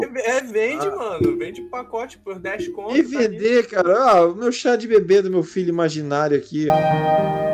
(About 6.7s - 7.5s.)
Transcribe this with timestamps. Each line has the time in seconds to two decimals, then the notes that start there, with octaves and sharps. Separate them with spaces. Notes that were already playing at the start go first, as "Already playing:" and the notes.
Already playing: D#3 F3 D#5 G5
6.91 D#3
7.18 G3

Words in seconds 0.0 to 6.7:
É, vende, Ah. mano. Vende pacote por 10 conto. E vender, cara. Ah, o meu chá de bebê do meu filho imaginário aqui.